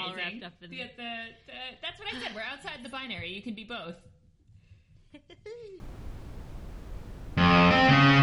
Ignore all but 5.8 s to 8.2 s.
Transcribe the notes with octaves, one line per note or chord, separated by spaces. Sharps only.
F2
C4
C#3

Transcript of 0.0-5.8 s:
all wrapped up in the, the, the, that's what I said. We're outside the binary. You can be both.